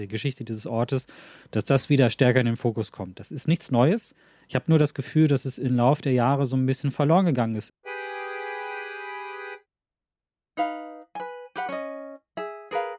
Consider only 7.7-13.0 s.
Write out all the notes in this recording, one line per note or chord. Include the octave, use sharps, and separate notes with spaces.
G4 G#4 B4 G5 B5 D#6
D#4 B4 F5
B4 G#5
G4 B4 F#5
C#4 D#5
G#4 E5
G#4 A#4 B4 F5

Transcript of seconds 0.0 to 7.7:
die Geschichte dieses Ortes, dass das wieder stärker in den Fokus kommt. Das ist nichts Neues. Ich habe nur das Gefühl, dass es im Laufe der Jahre so ein bisschen verloren gegangen ist